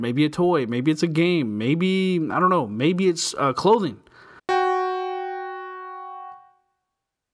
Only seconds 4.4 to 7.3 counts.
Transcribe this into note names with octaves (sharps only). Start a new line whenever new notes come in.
F#4 G5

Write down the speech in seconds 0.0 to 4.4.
Maybe a toy, maybe it's a game, maybe, I don't know, maybe it's uh, clothing.